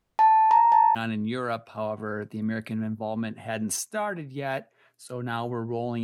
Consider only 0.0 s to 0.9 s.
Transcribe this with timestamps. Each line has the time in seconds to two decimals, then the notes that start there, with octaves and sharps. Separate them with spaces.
0.19 A5
0.51 A#5
0.72 A5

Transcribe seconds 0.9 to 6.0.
on in Europe. However, the American involvement hadn't started yet. So now we're rolling